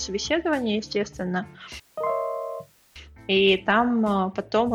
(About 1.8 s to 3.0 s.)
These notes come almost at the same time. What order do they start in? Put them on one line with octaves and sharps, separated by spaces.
D#5 A#4 C6 E5 C#5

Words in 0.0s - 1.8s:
собеседование, естественно.